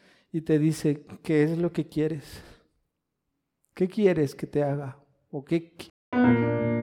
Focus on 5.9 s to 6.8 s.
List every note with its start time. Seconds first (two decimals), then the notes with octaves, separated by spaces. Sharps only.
6.13 B3
6.23 A#2 A#3
6.41 D4
6.58 A#2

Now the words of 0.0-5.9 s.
y te dice, ¿qué es lo que quieres? ¿Qué quieres que te haga? ¿O qué,